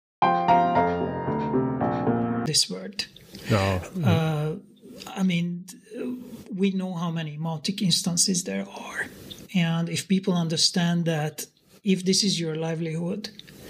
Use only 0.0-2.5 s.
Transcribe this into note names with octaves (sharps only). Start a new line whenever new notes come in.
F3 G5 C6
F3 F5 A#5
F2 F5 A#5
F1
D2
C3
A#1
A#2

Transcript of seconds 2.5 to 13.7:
this world. No. Uh, I mean, we know how many Mautic instances there are, and if people understand that if this is your livelihood,